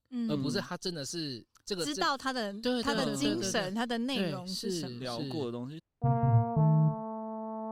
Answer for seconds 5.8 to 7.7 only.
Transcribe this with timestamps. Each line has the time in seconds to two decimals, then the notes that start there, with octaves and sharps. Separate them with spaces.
6.03 C3 A#3
6.23 C3
6.30 A#2
6.56 D#3 A3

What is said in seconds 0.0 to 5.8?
嗯，而不是他真的是这个知道他的他的精神，他的内容是什么。聊过的东西。